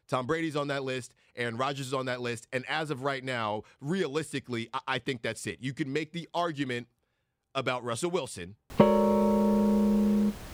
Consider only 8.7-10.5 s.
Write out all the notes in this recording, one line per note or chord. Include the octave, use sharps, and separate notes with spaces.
G#3 F#4 A4 A#4 C#5 D5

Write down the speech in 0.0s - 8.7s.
Tom Brady's on that list, Aaron Rodgers is on that list, and as of right now, realistically, I, I think that's it. You can make the argument about Russell Wilson.